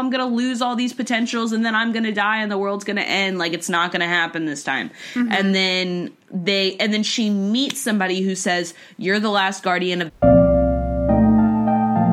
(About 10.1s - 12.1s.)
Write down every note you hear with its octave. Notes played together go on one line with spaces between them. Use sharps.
C2 A#2 F3 C4 D5 F5
A#2 A3 D#4 D#5 G5
F5 A5
D#5 G5
A#2 F3 A#3 F5 A5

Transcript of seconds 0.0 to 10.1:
I'm going to lose all these potentials and then I'm going to die and the world's going to end. Like it's not going to happen this time. Mm-hmm. And then they and then she meets somebody who says, "You're the last guardian of